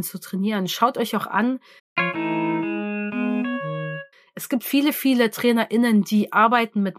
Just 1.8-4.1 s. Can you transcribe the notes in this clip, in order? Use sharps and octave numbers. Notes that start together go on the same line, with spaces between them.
F3 F4 C#5
E3 A3 D#4 E4
G#3
G#3 B3
C#5
D#3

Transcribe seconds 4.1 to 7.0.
es gibt viele, viele TrainerInnen, die arbeiten mit